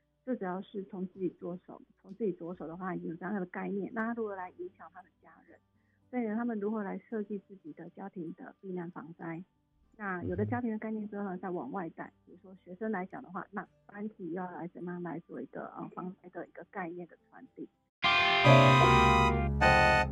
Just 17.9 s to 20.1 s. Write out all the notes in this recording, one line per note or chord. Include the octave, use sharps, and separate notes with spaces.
F4 G4
C3 A#3 D4 C#5 E5 B5 D#6
C#2 A#3 F#4
F1 C5 D#5 F#5 G5 A5